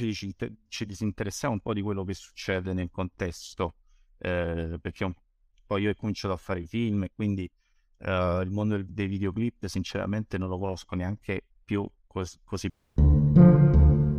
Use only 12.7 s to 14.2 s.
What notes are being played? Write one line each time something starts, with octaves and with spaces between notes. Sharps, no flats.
D2
D3 F3
D2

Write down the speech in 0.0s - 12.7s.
ci, ci disinteressiamo un po' di quello che succede nel contesto. Eh, perché poi io ho cominciato a fare film e quindi Uh, il mondo dei videoclip sinceramente non lo conosco neanche più cos- così